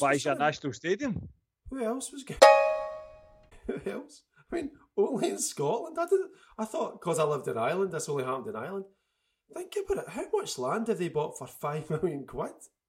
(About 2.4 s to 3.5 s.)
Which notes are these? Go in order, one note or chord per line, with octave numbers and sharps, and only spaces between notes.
C#5 D#5 G#5